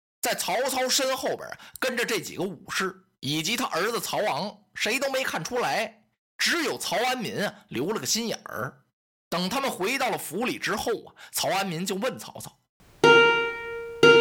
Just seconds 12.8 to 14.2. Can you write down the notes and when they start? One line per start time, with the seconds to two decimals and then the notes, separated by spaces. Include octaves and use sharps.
13.04 A#4
14.03 A#4